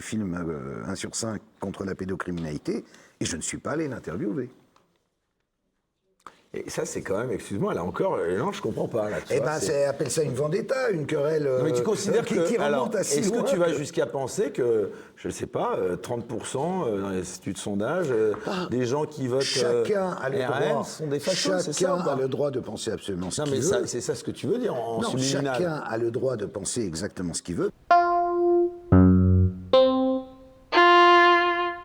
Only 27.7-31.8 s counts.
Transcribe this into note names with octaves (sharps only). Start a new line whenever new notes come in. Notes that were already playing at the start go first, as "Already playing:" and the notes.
F4
F#2
C4
F4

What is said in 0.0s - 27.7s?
film euh, 1 sur 5 contre la pédocriminalité, et je ne suis pas allé l'interviewer. Et ça, c'est quand même, excuse-moi, là encore, euh, non, je comprends pas. Là, Eh ben, c'est- appelle ça une vendetta, une querelle Non, mais tu euh, considères qui, que. qui remonte à si Est-ce que tu vas que- jusqu'à penser que, je ne sais pas, euh, 30% euh, dans les de sondage, euh, des gens qui votent euh, Chacun a le RN droit. sont des fachos, ça Chacun a le droit de penser absolument ce Non, qu'il mais veut. ça- c'est ça ce que tu veux dire en non, chacun a le droit de penser exactement ce qu'il veut.